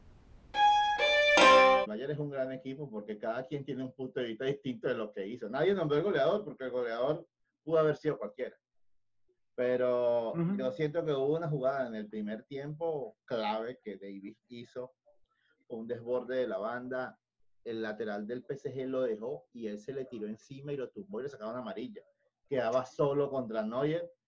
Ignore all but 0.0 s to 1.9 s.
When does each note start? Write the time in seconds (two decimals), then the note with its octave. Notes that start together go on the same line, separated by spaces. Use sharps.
0.53 G#5
0.98 D5
1.37 G3 C4